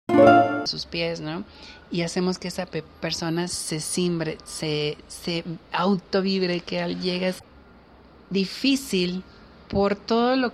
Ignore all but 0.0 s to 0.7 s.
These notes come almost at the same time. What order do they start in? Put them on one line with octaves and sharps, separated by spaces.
F4 D4 C#5 A4 F5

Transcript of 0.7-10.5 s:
sus pies, ¿no? Y hacemos que esa persona se simbre, se, se autovibre, que al llegar es difícil por todo lo